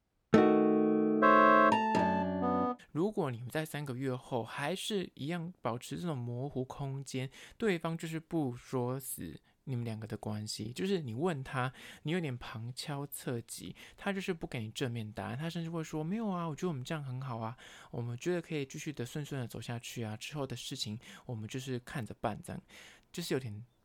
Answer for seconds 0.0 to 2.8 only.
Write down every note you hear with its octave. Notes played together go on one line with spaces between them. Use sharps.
D#3 A3 F#4
C5 C#5 E5
A5 A#5
F#2 D4
B3